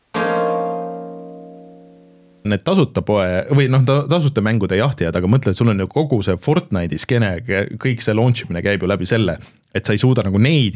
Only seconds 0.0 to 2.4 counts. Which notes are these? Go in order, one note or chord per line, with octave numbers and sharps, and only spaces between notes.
F3 A#3 C#4 D#4 F4 D#5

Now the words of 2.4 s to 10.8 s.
on need tasuta poe või noh, tasuta mängude jahtijad, aga mõtle, et sul on ju kogu see Fortnite'i skeene, kõik see launch imine käib ju läbi selle et sa ei suuda nagu neid